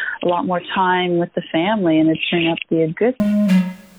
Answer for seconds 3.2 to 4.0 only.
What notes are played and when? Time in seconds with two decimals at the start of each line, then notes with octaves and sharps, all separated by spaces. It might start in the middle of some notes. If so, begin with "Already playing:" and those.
Already playing: G#3
3.48 F#3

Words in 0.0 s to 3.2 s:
a lot more time with the family, and it's turning out to be a good